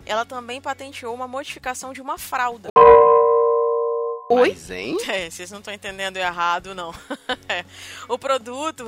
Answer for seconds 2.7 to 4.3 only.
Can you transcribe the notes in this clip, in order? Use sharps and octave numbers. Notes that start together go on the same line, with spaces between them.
A#4 D5 F#5 B5 C6